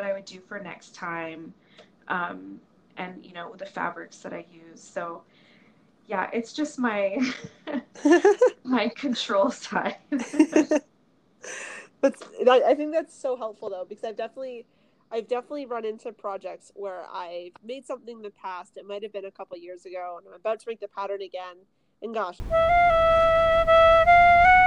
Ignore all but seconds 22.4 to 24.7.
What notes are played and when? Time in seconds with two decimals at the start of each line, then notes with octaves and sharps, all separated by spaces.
22.51 E5
22.69 F5
22.90 E5
23.66 E5
24.05 F5
24.45 F#5